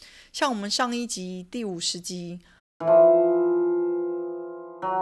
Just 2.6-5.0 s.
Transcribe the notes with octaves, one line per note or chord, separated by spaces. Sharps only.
E3
F3
F#3